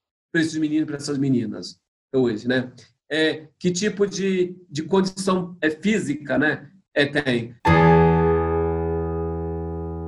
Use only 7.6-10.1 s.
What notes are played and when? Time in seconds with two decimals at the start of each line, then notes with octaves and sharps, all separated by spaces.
7.65 E2 G#4 B4 A5